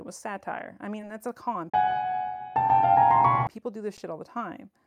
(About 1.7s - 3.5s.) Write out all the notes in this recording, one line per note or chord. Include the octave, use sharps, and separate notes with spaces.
F#5 G#5
G5 A5
G5 A5
F5 G5
G#5 A#5
A#5 C6
B5 C#6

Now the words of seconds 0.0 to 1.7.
was satire. I mean, that's a con.